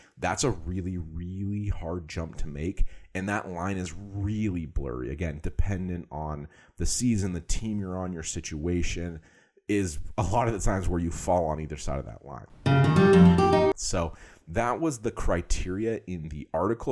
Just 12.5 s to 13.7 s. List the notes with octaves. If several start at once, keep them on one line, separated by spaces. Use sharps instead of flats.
C#3
D#3
G3
F2
C4
G4
D#4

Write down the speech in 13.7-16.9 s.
So that was the criteria in the article.